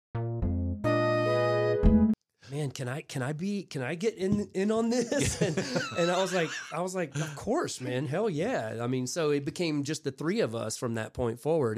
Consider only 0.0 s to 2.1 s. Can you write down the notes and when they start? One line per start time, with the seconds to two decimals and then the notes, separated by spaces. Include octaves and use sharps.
0.15 A#2
0.42 F2 G#3
0.84 A#2 D4 D#5
1.25 G#4 B4
1.83 E2 G#3 A3